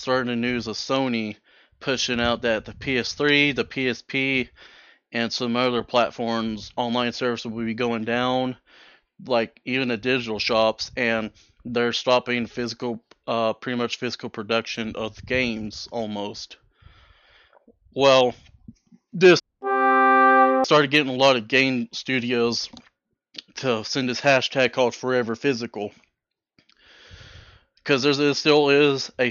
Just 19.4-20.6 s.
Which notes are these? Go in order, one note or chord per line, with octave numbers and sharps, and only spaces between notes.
C4 G4